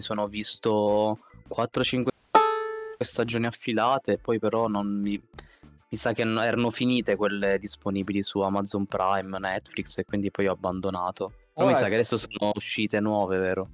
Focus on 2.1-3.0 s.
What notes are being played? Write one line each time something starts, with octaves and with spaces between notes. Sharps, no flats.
G#4 A4